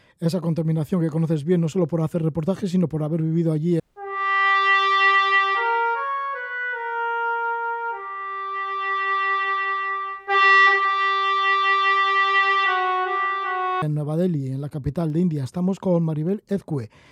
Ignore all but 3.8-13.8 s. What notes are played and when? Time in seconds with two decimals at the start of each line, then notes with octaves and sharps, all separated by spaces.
3.99 G4
5.56 A#4
5.96 C#5
6.35 B4
6.74 A#4
7.92 G4
10.29 G4
10.68 G4
12.66 F#4
13.06 G4
13.45 F#4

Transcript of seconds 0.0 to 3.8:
esa contaminación que conoces bien, no solo por hacer reportajes, sino por haber vivido allí